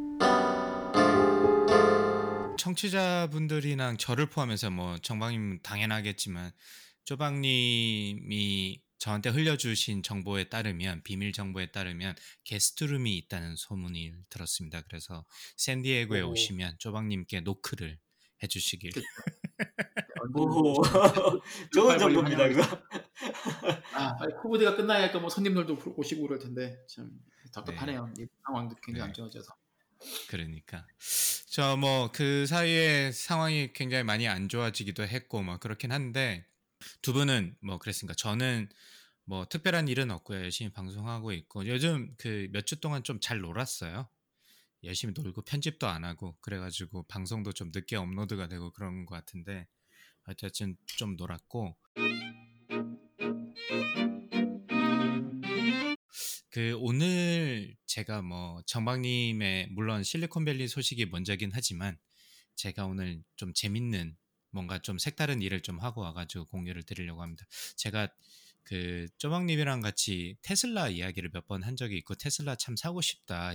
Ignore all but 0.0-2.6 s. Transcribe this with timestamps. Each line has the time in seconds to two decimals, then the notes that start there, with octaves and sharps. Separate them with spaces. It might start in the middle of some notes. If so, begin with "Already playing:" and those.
Already playing: D4
0.21 F#2 D#3 G3 B3
0.94 G#2 F3 A3 D4
1.14 G4
1.20 G#4
1.44 G#4
1.68 G#2 F3 A3 A4